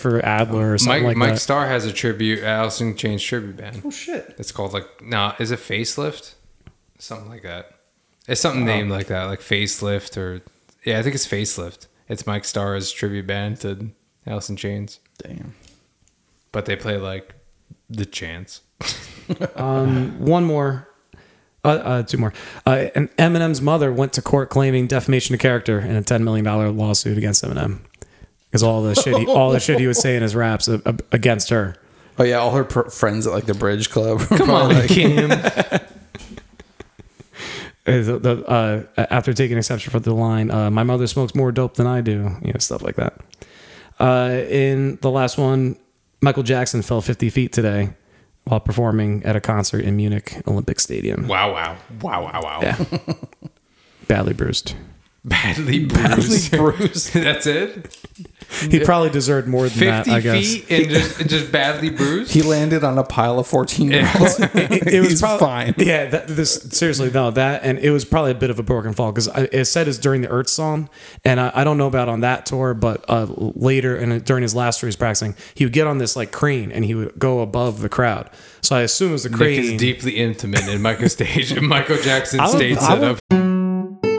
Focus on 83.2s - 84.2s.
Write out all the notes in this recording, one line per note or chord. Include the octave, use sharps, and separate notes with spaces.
F#3
A4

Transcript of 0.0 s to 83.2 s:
for Adler or something Mike like Mike that. Starr has a tribute, Alice in Chains tribute band. Oh shit. It's called like no, is it facelift? Something like that. It's something named like that, like facelift or yeah, I think it's facelift. It's Mike Starr's tribute band to Alice in Chains, Damn. but they play like the Chance. Um, one more. Uh, uh, two more. Uh, and Eminem's mother went to court claiming defamation of character in a ten million dollar lawsuit against Eminem because all the shit, he, all the shit he would say in his raps uh, uh, against her. Oh yeah, all her pr- friends at like the Bridge Club. Come on, like, Kim. Uh, the, the, uh, after taking exception for the line, uh, "My mother smokes more dope than I do," you know, stuff like that. Uh, in the last one, Michael Jackson fell 50 feet today while performing at a concert in Munich Olympic Stadium. Wow, wow, wow, wow, wow. Yeah, badly bruised. Badly bruised. Badly bruised. That's it. He probably deserved more than that, I guess. feet and just and just badly bruised. He landed on a pile of fourteen year olds. it, it was He's probably fine. Yeah, that, this seriously no that, and it was probably a bit of a broken fall because it said it's during the Earth song, and I, I don't know about on that tour, but uh, later and during his last tour, he's practicing, he would get on this like crane and he would go above the crowd. So I assume it was the Nick crane. is deeply intimate in Michael stage Michael Jackson I'm, stage a, I'm a setup.